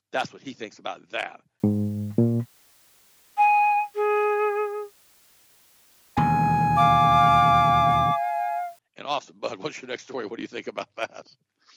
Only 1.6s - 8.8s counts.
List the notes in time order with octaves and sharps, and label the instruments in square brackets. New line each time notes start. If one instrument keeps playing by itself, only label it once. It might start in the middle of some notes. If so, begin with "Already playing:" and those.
[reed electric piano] G#2
A#2
[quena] G#5
G#4
[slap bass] E1 D#2 [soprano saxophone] G#5
[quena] F5 [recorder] D6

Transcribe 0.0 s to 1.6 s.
That's what he thinks about that.